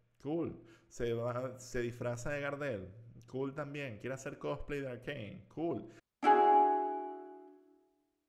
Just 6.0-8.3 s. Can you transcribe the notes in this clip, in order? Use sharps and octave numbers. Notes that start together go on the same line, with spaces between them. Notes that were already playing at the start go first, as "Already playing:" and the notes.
D4 E4 F#4 G#4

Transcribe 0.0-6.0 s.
cool. Se, va, se disfraza de Gardel, cool también. Quiere hacer cosplay de Arkane, cool.